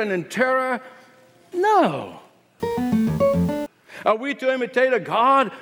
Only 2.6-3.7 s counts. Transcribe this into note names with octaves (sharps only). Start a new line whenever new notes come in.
A#4
B3
A3
D#2
C#5
F2
D4